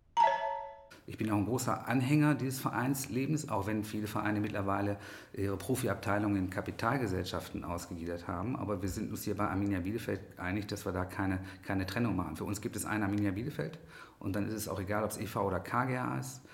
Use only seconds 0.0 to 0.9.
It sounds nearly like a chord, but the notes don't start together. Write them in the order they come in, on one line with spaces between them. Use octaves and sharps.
A#5 A5 E5 C#5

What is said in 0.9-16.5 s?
Ich bin auch ein großer Anhänger dieses Vereinslebens, auch wenn viele Vereine mittlerweile ihre Profiabteilungen in Kapitalgesellschaften ausgegliedert haben. Aber wir sind uns hier bei Arminia Bielefeld einig, dass wir da keine, keine Trennung machen. Für uns gibt es ein Arminia Bielefeld und dann ist es auch egal, ob es EV oder KGA ist.